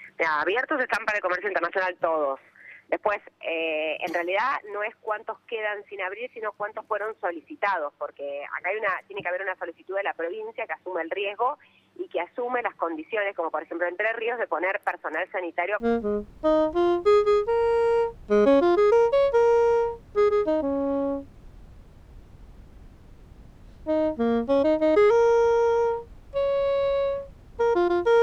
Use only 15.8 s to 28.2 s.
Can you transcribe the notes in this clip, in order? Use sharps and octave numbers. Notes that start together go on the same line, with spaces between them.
A#3
G#3
D#4
F4
G#4
G#4
A#4
G#3
C#4
F4
G#4
A#4
C#5
A#4
G#4
G#4
D#4
C#4
D#4
A#3
C#4
D#4
D#4
G#4
A#4
C#5
A#4
F4
F4
A#4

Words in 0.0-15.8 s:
Abiertos están para el comercio internacional todos. Después, eh, en realidad no es cuántos quedan sin abrir, sino cuántos fueron solicitados, porque acá hay una, tiene que haber una solicitud de la provincia que asume el riesgo y que asume las condiciones, como por ejemplo Entre Ríos, de poner personal sanitario a